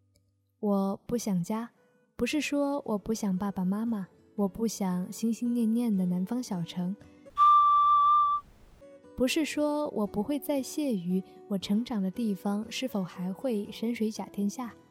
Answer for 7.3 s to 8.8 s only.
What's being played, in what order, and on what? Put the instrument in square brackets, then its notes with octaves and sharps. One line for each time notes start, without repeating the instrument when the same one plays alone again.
[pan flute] D6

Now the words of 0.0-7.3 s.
我不想家，不是说我不想爸爸妈妈，我不想心心念念的南方小城，